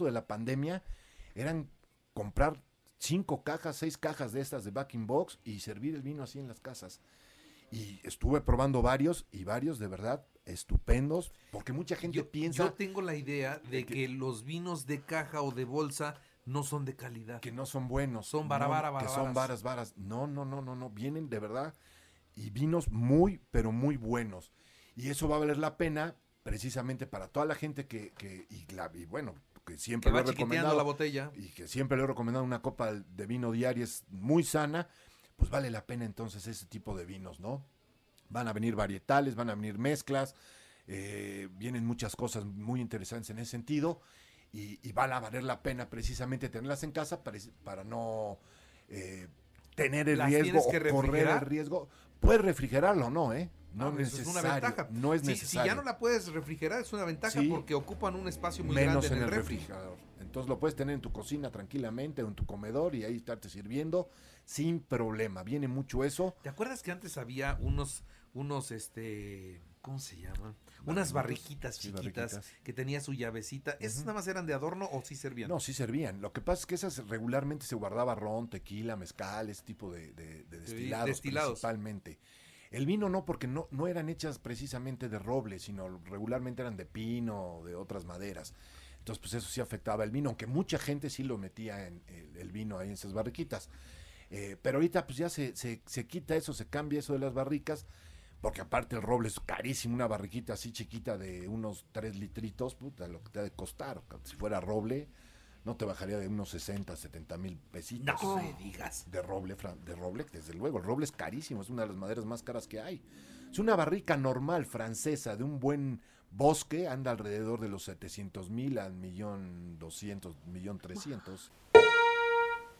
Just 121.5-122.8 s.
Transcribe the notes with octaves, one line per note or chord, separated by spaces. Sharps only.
A#4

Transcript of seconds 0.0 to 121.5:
de la pandemia, eran comprar cinco cajas, seis cajas de estas de backing box y servir el vino así en las casas. Y estuve probando varios y varios de verdad estupendos, porque mucha gente Yo, piensa yo tengo la idea de que los vinos de caja o de bolsa no son de calidad. que no son buenos. Son no, barabara, Que barabaras. son varas, varas. No, no, no, no, no. Vienen de verdad y vinos muy, pero muy buenos. Y eso va a valer la pena precisamente para toda la gente que, que y, la- y bueno, que siempre que lo he recomendado. la botella. y que siempre le he recomendado una copa de vino diaria es muy sana, pues vale la pena entonces ese tipo de vinos, ¿no? Van a venir varietales, van a venir mezclas, eh, vienen muchas cosas muy interesantes en ese sentido y, y van a valer la pena precisamente tenerlas en casa para, para no eh, tener el ¿Las riesgo o correr el riesgo. Puedes refrigerarlo no, ¿eh? No, Ah, es eso necesario. es una ventaja. No es necesario. Si ya no la puedes refrigerar, es una ventaja Sí. porque ocupan un espacio muy menos grande en el refrigerador. Entonces lo puedes tener en tu cocina tranquilamente o en tu comedor y ahí estarte sirviendo sin problema. Viene mucho eso. ¿Te acuerdas que antes había unos, unos, este, ¿cómo se llaman? Unas barriquitas Sí, chiquitas barriquitas. que tenía su llavecita. ¿Esas nada más eran de adorno o sí servían? No, sí servían. Lo que pasa es que esas regularmente se guardaba ron, tequila, mezcal, ese tipo de, de- de destilados, destilados. principalmente. El vino no, porque no, no eran hechas precisamente de roble, sino regularmente eran de pino o de otras maderas. Entonces, pues eso sí afectaba el vino, aunque mucha gente sí lo metía en el, vino ahí en esas barriquitas. Eh, pero ahorita pues ya se, se, se quita eso, se cambia eso de las barricas, porque aparte el roble es carísimo, una barriquita así chiquita de unos 3 litritos, puta, lo que te ha de costar. Si fuera roble, no te bajaría de unos 60, 70 mil pesitos. No me digas. De roble, de roble, desde luego. El roble es carísimo, es una de las maderas más caras que hay. Es una barrica normal francesa de un buen bosque, anda alrededor de los 700 mil al millón 200, millón 300.